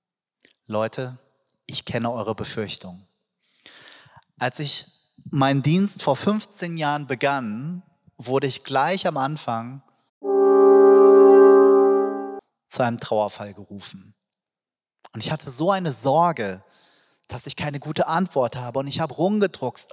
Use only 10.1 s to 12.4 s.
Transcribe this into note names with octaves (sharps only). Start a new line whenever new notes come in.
G#3 C#4 G4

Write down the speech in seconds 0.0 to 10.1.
Leute, ich kenne eure Befürchtungen. Als ich meinen Dienst vor 15 Jahren begann, wurde ich gleich am Anfang